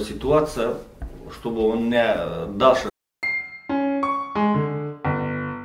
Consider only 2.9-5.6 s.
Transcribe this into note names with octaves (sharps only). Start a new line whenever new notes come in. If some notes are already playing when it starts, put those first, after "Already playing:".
C7
C#4
C#6
G#3
D3
G1